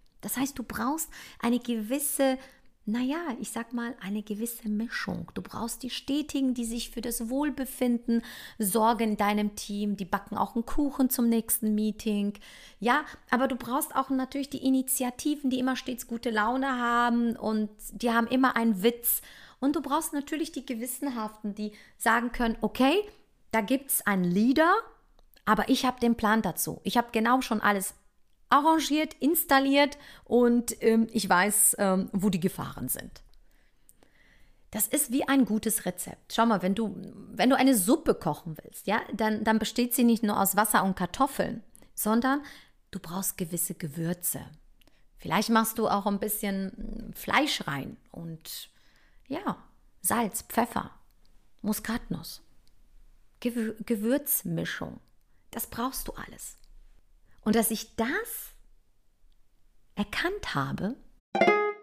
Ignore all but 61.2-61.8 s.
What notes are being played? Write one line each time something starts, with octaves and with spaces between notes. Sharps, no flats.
G5
F5
G#4